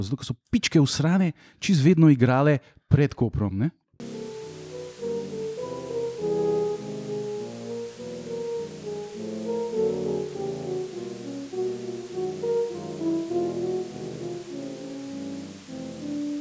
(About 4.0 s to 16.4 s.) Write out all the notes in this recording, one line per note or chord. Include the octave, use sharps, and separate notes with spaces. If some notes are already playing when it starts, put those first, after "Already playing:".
Already playing: C3 E3 G3 A#3
A4
F#2 D#3 F#3
B4
F#2 D3 G3 A#3 A#4
A4
E2 C3 F3 B4
A#4
E2 C3 E3 G3 G#4
C3 D#3 G#3
G#4
A#2 F3 A#3
A#4
E2 B2 F#3 A#3 B4
A#4
F#2 D#3 G#3
G#4
A2 F3 A3
A#4
F2 D3 F#3 A#3 A4
G#4
E2 C#3 E3 A3 G4
F#4
B2 G3 A#3 F4
C#4
B2 G3 A#3 F#4
F4
F#2 D#3 G#3 F#4
A#4
F#2 D#3 G#3 F4
E4
E2 B2 G#3 F4
F#4
E2 C3 D#3 G#3 F#4
F4
C3 E3 A3 C#4
C#4
G2 E3 A3
F2 C3 E3 A3 C4
D4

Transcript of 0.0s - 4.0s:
Zato ker so pičke usrane, čez vedno igrale pred Koprom. Ne?